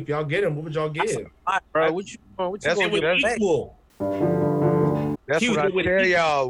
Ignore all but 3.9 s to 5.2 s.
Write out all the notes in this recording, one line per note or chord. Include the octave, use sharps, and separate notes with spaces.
G2
D3 F3
G2
D3 F3
D2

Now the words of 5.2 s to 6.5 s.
That's Q what I tell equal. y'all.